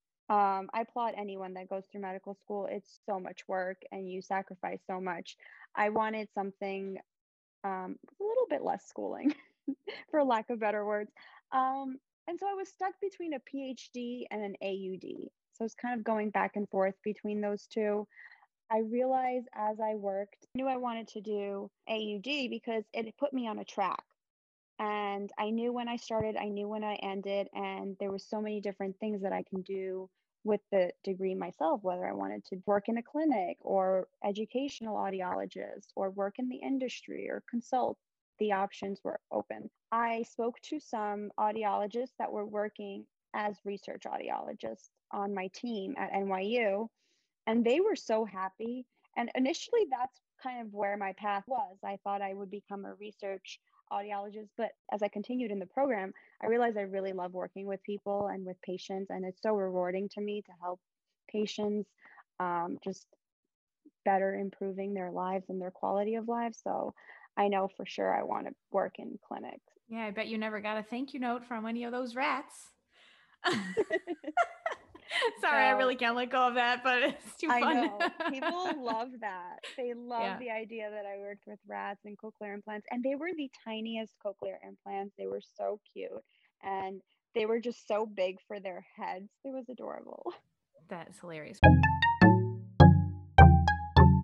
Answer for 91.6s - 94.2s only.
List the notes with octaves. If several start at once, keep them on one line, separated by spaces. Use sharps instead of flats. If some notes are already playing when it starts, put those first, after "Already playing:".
F2 C3 D#3 G#5
A5
A#5
A2 F#3 A5
F#2 D3 F3 G#5
E2 C#3 F3 G5
G#5
E2 C#3 F#3 A5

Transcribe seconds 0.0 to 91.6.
Um, I applaud anyone that goes through medical school. It's so much work and you sacrifice so much. I wanted something um, a little bit less schooling, for lack of better words. Um, and so I was stuck between a PhD and an AUD. So I was kind of going back and forth between those two. I realized as I worked, I knew I wanted to do AUD because it put me on a track. And I knew when I started, I knew when I ended, and there were so many different things that I can do with the degree myself, whether I wanted to work in a clinic or educational audiologist or work in the industry or consult, the options were open. I spoke to some audiologists that were working as research audiologists on my team at NYU, and they were so happy. And initially, that's kind of where my path was. I thought I would become a research audiologist. But as I continued in the program, I realized I really love working with people and with patients. And it's so rewarding to me to help patients um, just better improving their lives and their quality of life. So I know for sure I want to work in clinics. Yeah, I bet you never got a thank you note from any of those rats. Sorry, I really can't let go of that, but it's too fun. Know. People love that. They love yeah. the idea that I worked with rats and cochlear implants. And they were the tiniest cochlear implants. They were so cute. And they were just so big for their heads. It was adorable. That's hilarious.